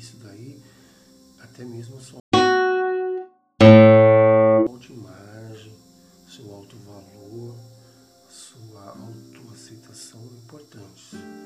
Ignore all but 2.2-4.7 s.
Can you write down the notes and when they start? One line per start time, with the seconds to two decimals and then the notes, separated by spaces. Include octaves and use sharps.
2.33 F#4
3.61 A2